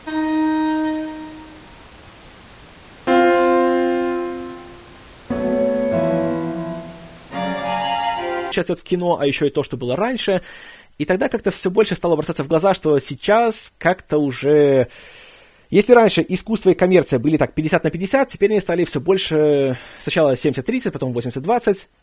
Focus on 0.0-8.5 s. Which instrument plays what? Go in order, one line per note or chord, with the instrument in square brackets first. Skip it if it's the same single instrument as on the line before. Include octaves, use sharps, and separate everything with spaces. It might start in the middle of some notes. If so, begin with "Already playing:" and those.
[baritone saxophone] D#4
[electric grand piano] C4 F4
[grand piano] F#3 A3 [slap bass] B3 [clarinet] C#5
[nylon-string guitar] E3 F3 [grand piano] E4 E5
[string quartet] C#3 F#3 D5 F5 A#5
F5 G#5 A#5 B5
F4 G4 C5 F5